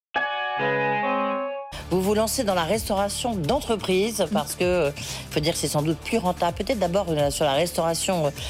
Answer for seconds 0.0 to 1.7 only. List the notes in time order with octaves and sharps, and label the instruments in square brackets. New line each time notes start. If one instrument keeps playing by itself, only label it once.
[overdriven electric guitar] F#4 [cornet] D5 [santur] G#5
[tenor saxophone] C#3 [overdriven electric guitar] G#3 [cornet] B4
[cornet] C4 [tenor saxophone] C#5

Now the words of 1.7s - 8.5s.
vous vous lancez dans la restauration d'entreprise parce que, il faut dire que c'est sans doute plus rentable. Peut-être d'abord sur la restauration